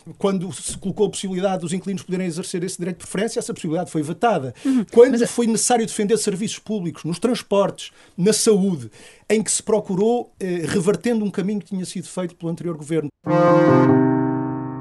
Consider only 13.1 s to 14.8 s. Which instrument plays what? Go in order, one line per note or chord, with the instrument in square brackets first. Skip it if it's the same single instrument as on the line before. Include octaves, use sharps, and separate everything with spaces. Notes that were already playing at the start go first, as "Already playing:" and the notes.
[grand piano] D#3 [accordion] F3
[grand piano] D#3
C3
C3